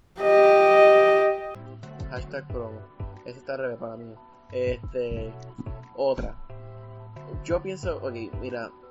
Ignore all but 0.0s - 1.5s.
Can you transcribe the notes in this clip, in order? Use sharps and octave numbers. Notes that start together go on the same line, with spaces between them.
G4 D#5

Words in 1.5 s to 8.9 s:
Hashtag promo. Ese está al revés para mí. Este, otra. Yo pienso, ok, mira,